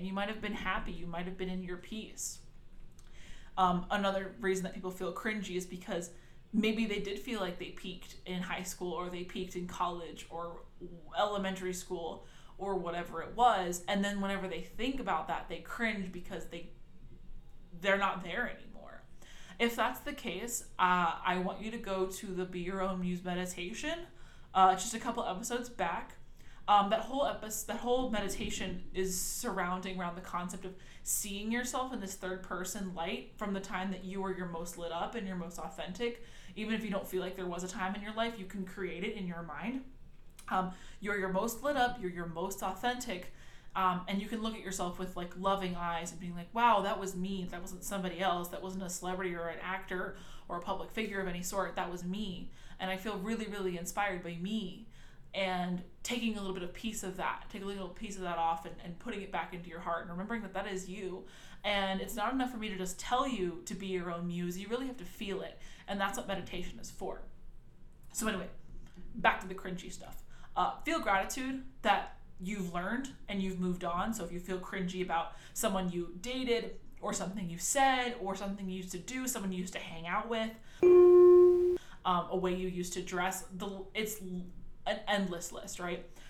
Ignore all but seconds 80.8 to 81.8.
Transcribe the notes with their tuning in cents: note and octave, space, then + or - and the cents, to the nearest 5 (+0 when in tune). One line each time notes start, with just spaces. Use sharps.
F4 +35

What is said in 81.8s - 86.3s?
um, a way you used to dress, the it's an endless list, right?